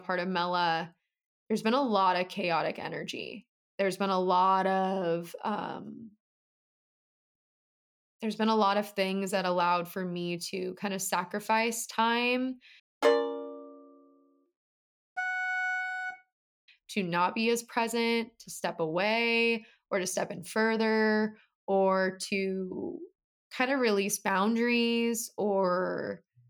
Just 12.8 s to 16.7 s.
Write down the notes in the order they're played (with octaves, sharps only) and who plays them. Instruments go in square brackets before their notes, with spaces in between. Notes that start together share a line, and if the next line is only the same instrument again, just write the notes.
[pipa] C#4 F4 A#4 D5
[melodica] F#5